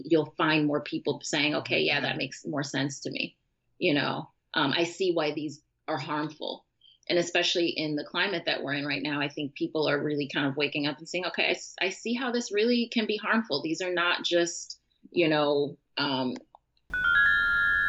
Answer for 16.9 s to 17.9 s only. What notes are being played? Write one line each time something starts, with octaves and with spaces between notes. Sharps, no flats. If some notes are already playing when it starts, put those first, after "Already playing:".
F#6
F6
G#6
A6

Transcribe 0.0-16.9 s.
you'll find more people saying, okay, yeah, that makes more sense to me you know. Um, i see why these are harmful. And especially in the climate that we're in right now i think people are really kind of waking up and saying okay i, I see how this really can be harmful. These are not just you know um,